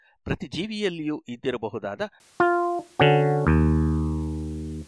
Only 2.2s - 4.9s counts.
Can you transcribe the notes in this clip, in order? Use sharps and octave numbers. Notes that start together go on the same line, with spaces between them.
F4
D3 C#4 F#4
D#2